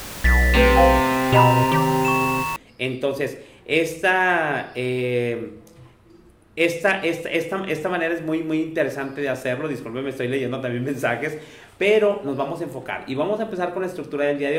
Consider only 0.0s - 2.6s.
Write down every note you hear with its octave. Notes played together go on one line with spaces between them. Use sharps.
B1 A6 B6
C3 A3 B4
C5 F5 G5
B2 G4 D#5 A#5 B5 F7
D#3 G4
C#6 E7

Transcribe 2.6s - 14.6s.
Entonces, esta... Eh, esta, esta, esta, manera es muy, muy interesante de hacerlo. Disculpe, me estoy leyendo también mensajes, pero nos vamos a enfocar y vamos a empezar con la estructura del día de